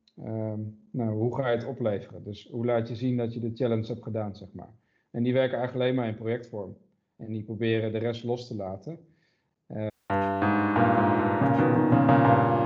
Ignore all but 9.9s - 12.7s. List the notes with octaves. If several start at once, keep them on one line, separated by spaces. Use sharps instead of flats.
G2
G#2
G2 A#2
G#2
G2
A#2 C#3
B2 D#3
B2 D#3
A#2 C#3
A#2 C#3
G2 A#2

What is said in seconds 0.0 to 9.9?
um, nou, hoe ga je het opleveren? Dus hoe laat je zien dat je de challenge hebt gedaan, zeg maar. En die werken eigenlijk alleen maar in projectvorm. En die proberen de rest los te laten.